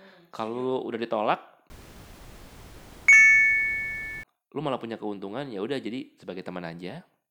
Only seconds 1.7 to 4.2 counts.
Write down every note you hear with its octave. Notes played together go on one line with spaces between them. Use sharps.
A6 C#7